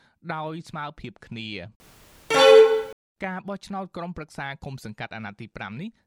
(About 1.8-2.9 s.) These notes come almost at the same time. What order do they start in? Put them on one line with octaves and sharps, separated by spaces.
A4 C4 B4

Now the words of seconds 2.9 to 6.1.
ការបោះឆ្នោតក្រុមប្រឹក្សាគុំសង្កាត់អាណត្តិទី5នេះ